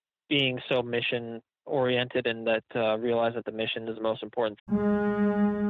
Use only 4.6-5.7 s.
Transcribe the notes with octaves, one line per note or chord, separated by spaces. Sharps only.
G#3